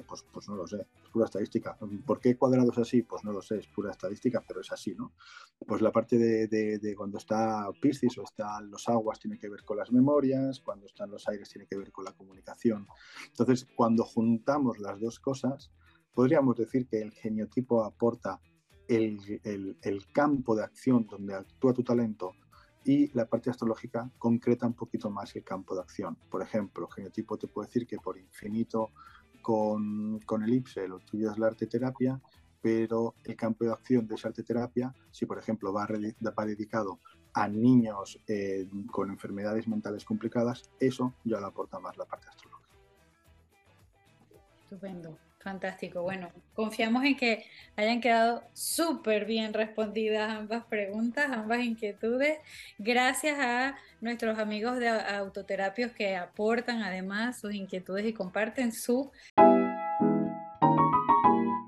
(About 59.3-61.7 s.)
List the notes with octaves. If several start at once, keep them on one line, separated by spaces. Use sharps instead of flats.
G3 B3 E4 E5 G#5
E3 G#3 B3 D#4
D#3 A#3 C#4 E4 G5 A#5
A#5 C#6
B5 D#6
A#5 C#6
A#2 G3 A#3 E4 G#5 B5